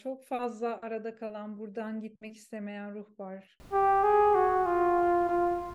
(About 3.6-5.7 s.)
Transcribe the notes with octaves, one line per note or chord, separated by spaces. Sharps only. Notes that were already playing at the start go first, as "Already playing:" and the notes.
G4
G#4
F#4
F4
F4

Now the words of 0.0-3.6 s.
Çok fazla arada kalan, buradan gitmek istemeyen ruh var.